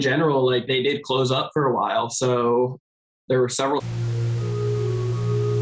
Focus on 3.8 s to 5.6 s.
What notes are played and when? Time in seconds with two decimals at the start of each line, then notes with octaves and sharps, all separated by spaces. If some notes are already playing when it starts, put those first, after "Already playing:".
Already playing: A#2 F3
4.02 A#4
4.39 A#2 F3 G#4
4.77 F#4
5.15 A#2 F3 G#4